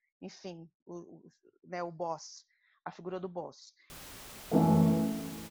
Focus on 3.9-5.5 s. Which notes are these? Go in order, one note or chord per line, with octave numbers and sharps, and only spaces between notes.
F#2 E3 A3